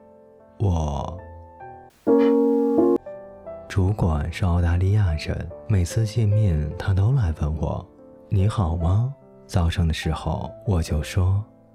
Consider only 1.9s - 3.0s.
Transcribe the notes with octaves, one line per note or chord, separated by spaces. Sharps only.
A#3 C#4
C#4 F4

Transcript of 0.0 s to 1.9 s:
我